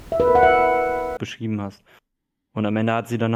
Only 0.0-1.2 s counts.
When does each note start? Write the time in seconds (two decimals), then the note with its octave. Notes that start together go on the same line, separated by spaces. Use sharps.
0.12 E5
0.20 B4
0.27 A#4
0.35 F#5
0.43 E5